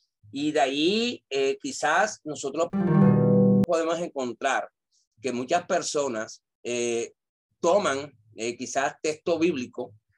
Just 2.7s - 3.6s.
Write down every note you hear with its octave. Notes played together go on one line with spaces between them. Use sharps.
G3
F3
D#3
G3
B2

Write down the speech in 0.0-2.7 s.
Y de ahí eh, quizás nosotros